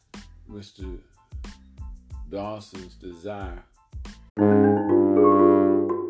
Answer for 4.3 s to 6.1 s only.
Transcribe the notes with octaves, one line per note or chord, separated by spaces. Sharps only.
G#2 D#4
C#4
D4
D#4
G2 F4
G#4
G4
F#4
F4
F#4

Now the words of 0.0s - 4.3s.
Mr. Dawson's desire